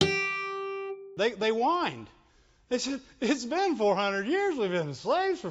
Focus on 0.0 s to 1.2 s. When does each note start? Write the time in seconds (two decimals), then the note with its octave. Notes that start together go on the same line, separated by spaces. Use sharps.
0.01 G4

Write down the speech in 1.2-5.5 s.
They they whined. They said, It's been 400 years. We've been slaves for